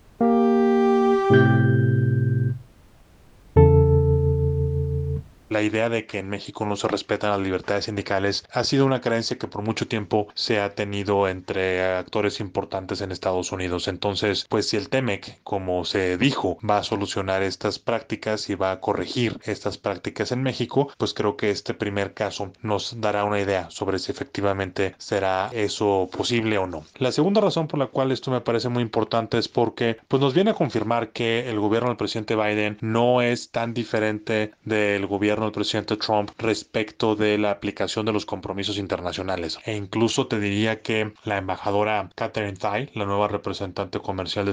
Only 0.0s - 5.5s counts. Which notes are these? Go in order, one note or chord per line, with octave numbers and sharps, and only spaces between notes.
A#3 G4
A2 C3 G6
E2 C#3 A4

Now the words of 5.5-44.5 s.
La idea de que en México no se respetan las libertades sindicales ha sido una creencia que por mucho tiempo se ha tenido entre actores importantes en Estados Unidos entonces, pues si el TEMEC, como se dijo, va a solucionar estas prácticas y va a corregir estas prácticas en México, pues creo que este primer caso nos dará una idea sobre si efectivamente será eso posible o no. La segunda razón por la cual esto me parece muy importante es porque pues nos viene a confirmar que el gobierno del presidente Biden no es tan diferente del gobierno del presidente Trump respecto de la aplicación de los compromisos internacionales. E incluso te diría que la embajadora Catherine Tai, la nueva representante representante comercial de